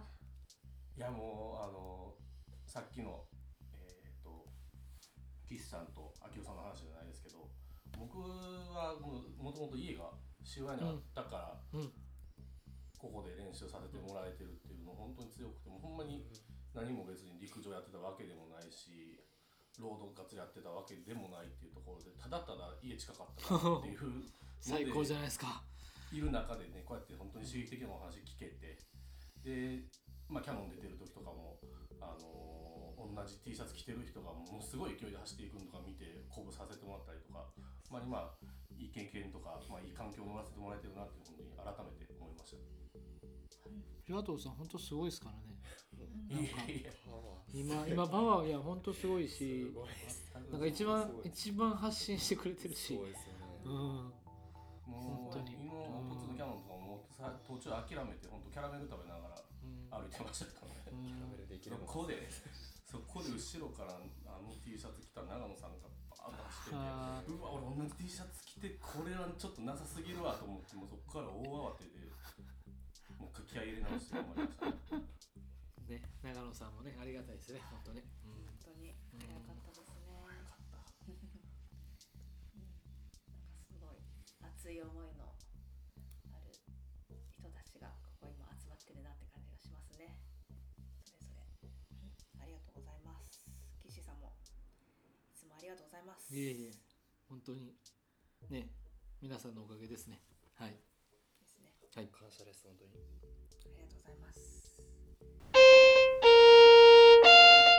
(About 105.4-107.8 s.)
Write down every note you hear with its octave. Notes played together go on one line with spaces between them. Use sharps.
C5
A#4
F5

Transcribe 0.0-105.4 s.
いやもうあのさっきのえっ、と岸さんと秋夫さんの話じゃないですけど僕はもともと家が塩屋にあったから、うんここで練習させてもらえてるっていうの本当に強くてもうほんまに何も別に陸上やってたわけでもないしロード活やってたわけでもないっていうところでただただ家近かったからっていう最高じゃないですかいる中でねこうやって本当に刺激的なお話聞けてで、まあ、キャノン出てる時とかも、あのー同じ T シャツ着てる人がものすごい勢いで走っていくのとか見て鼓舞させてもらったりとか、まあ、今いい経験とか、まあ、いい環境を乗らせてもらえてるなっていうふうに改めて思いました。岩藤さん本当すごいですからね。いやいや。パワー今今パワーいや本当すごいすしなんか一番一番発信してくれてるし。そうですよね、うん。も本当に。う今のオプツのキャノンとかももうさ途中諦めて本当キャラメル食べながらうん。歩いてましたけどね。うん。キャラメルできればここで そこで後ろからあの T シャツ着た長野さんがバーッと走あっててうわ俺同じ T シャツ着てこれはちょっとなさすぎるわと思ってもうそこから大慌てで もう一回気合い入れ直して頑張りましたねね長野さんもねありがたいですね本当ね、うん本当に早かったですね、なんかすごい熱い思いのある人たちがここ今集まってるなって感じがしますね。それぞれ、ありがとうございます。岸さんもいつもありがとうございます。いえいえ本当にね皆さんのおかげですね。はい。ですねはい。感謝です本当に。ありがとうございます。